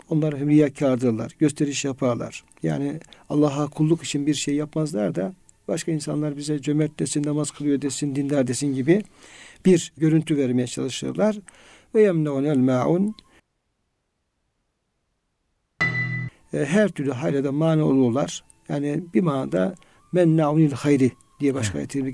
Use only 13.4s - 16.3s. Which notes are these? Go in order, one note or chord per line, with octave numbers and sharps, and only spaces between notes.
B2 E3 B6